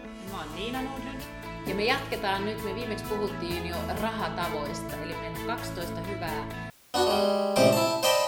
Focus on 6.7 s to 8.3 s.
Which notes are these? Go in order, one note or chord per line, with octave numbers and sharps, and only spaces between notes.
B3 D4 F#4
G3 G#3
A1 C3 G#3 C5 D5 D6
E4 A5
C5 D5 D#5 G5 A5 B5